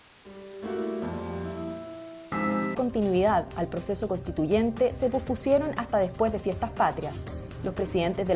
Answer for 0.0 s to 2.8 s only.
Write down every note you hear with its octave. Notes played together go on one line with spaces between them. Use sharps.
G3
G3 A3 A#3 E4 F#4
F2 A#2 G3
E4
G#2 C3 F3 G#5 E6 B6